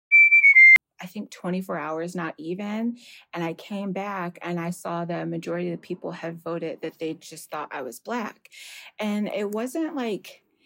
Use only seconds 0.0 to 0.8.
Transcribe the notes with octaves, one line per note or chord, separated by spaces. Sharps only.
D7
D7
C#7
C7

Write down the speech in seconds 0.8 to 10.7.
I think 24 hours, not even. And I came back and I saw the majority of the people had voted that they just thought I was black. And it wasn't like